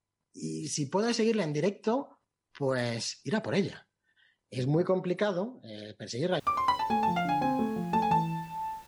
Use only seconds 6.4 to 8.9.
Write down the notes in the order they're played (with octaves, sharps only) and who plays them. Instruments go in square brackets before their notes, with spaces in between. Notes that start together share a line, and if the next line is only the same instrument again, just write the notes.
[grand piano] D6
C6
B5
A5
[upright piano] A3 [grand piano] G#5
[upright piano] F3 [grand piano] A5
[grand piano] F5
[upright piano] D3 [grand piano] G#5
[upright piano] C4 [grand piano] G#5
[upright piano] A3
F3
[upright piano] A3 [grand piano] A5
[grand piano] G#5
[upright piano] E3 [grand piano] A5